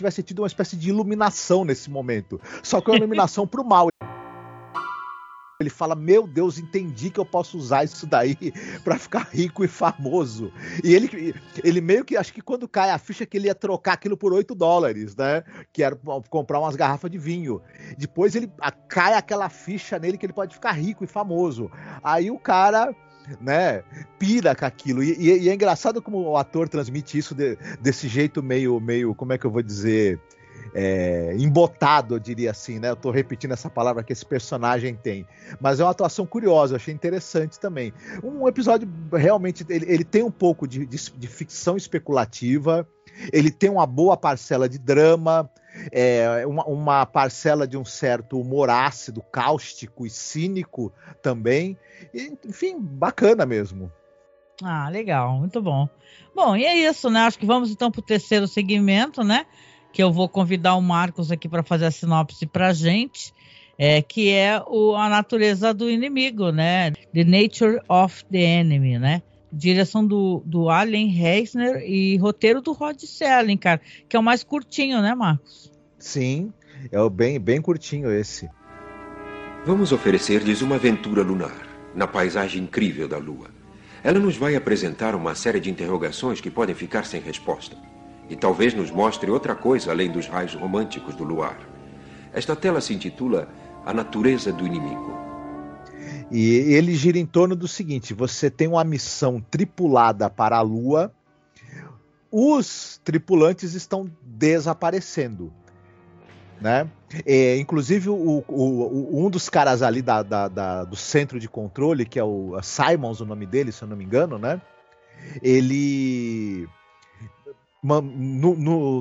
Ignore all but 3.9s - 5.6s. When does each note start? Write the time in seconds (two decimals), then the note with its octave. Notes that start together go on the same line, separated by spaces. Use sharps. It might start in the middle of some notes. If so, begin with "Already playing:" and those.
4.01 A#1
4.75 B5 C#6 D6 E6 F6